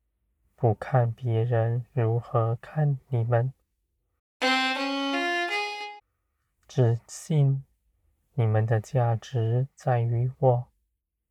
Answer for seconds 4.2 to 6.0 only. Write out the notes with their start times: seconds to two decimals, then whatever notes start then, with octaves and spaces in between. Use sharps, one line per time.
4.41 C4
4.78 C#4
5.13 F4
5.50 G#4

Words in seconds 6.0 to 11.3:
只信你们的价值在于我。